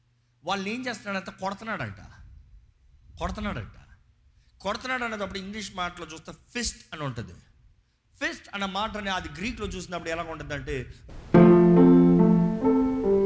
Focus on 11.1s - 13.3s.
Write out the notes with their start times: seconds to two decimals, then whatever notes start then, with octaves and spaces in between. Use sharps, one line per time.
11.34 F3 A3
11.76 C4 A4
12.19 A3
12.61 C4 A4
13.04 G3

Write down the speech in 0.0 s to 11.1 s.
వాళ్ళని ఏం చేస్తున్నాడంట? కొడుతున్నాడంట. కొడుతున్నాడంట. కొడుతున్నాడు అనేటప్పుడు ఇంగ్లీష్ మాటలో చూస్తే ఫిస్ట్ అని ఉంటుంది. ఫిస్ట్ అన్న మాటని అది గ్రీక్లో చూసినప్పుడు ఎలా ఉంటుంది అంటే